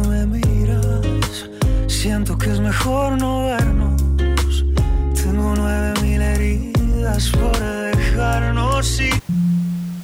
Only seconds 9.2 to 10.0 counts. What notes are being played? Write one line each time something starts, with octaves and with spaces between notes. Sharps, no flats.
F3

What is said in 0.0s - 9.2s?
me miras, siento que es mejor no vernos. Tengo nueve mil heridas por dejarnos y